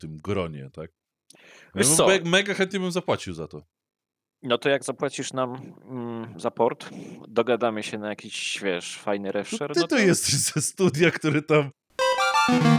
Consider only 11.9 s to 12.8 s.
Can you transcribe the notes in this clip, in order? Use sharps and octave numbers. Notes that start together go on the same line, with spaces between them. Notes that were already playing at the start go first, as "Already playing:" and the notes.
C5 B5
G5 D6 F6
A5 D6 F6
E3 B3
D#3 A#3